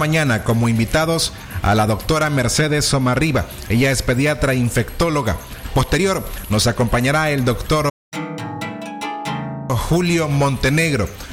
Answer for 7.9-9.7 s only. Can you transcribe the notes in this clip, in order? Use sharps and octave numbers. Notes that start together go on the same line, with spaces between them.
D#3 E3 G3 B3 D4 G4
G#2 B2
G3 A3 D4 E4 E5
E4 G#5
D4 E4 F4 G#4 A4 D5
E2 C#3 G3 A3 A#4 C6